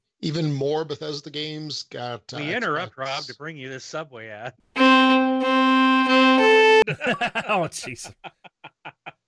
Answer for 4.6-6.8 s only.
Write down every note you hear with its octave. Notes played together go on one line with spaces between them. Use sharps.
C4
C4
C4
A4